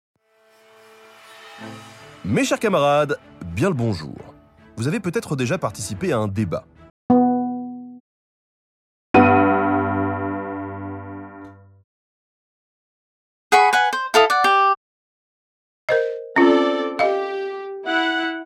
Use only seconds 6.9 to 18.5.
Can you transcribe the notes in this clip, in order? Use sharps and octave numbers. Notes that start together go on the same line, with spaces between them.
B3
G2 B3 F#5 D#7
G#4 F#5 B5 C#6
B4 F#5 G#5
C5
E4 A4 F5 D#6
D5 F#5
G4
A#4 C5 D#5
C4 C#4 F4 A4 D5
G4 D#5 F5
E4 F#5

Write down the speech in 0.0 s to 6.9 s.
Mes chers camarades, bien le bonjour. Vous avez peut-être déjà participé à un débat.